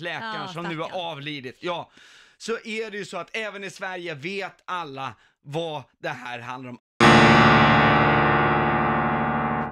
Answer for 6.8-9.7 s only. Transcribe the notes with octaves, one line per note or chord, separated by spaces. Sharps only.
A1 D2 A#2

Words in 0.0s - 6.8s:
läkaren Ja, som nu har stackarn. avlidit. Ja, så är det ju så att även i Sverige vet alla vad det här handlar om.